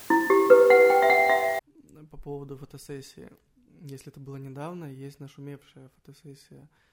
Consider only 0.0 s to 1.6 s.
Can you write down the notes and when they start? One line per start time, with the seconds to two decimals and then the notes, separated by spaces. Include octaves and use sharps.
0.10 E4
0.30 G4
0.50 B4
0.70 F#5
0.90 G5
1.02 E5
1.10 F#5
1.29 E5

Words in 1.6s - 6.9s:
По поводу фотосессии. Если это было недавно, есть нашумевшая фотосессия